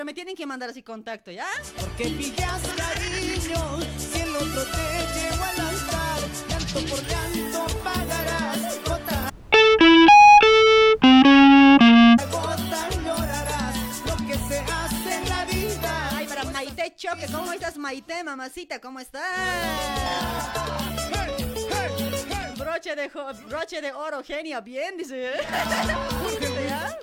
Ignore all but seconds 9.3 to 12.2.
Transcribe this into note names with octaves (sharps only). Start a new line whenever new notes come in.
A4
E4
G#5
A4
C4
C#4
A#3